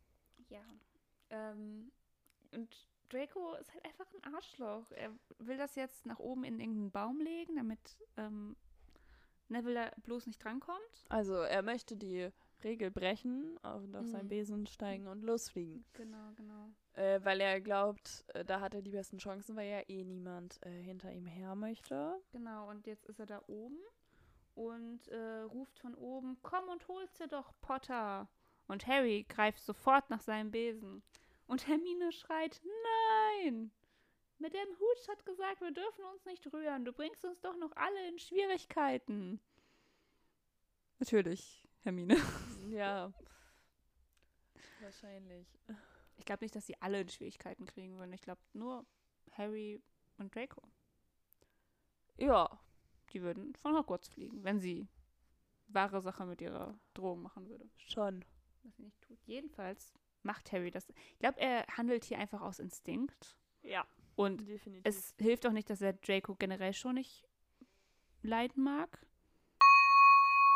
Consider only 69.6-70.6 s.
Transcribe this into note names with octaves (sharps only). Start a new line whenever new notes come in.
C#6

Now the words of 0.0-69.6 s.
Ja. Ähm, und Draco ist halt einfach ein Arschloch. Er will das jetzt nach oben in irgendeinen Baum legen, damit ähm, Neville da bloß nicht drankommt. Also er möchte die Regel brechen und auf mhm. seinen Besen steigen und losfliegen. Genau, genau. Äh, weil er glaubt, äh, da hat er die besten Chancen, weil ja eh niemand äh, hinter ihm her möchte. Genau, und jetzt ist er da oben und äh, ruft von oben, komm und hol's dir doch, Potter. Und Harry greift sofort nach seinem Besen. Und Hermine schreit, nein! Mit dem Hut hat gesagt, wir dürfen uns nicht rühren. Du bringst uns doch noch alle in Schwierigkeiten. Natürlich, Hermine. Ja. Wahrscheinlich. Ich glaube nicht, dass sie alle in Schwierigkeiten kriegen würden. Ich glaube nur Harry und Draco. Ja. Die würden von Hogwarts fliegen, wenn sie wahre Sache mit ihrer Drohung machen würde. Schon. Was sie nicht tut. Jedenfalls macht Harry das. Ich glaube, er handelt hier einfach aus Instinkt. Ja. Und definitiv. es hilft auch nicht, dass er Draco generell schon nicht leiden mag.